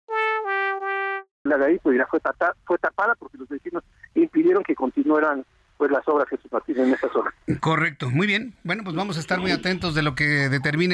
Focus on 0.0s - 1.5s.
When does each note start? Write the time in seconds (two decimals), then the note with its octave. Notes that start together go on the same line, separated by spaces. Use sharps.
0.10 A4
0.45 G4
0.80 G4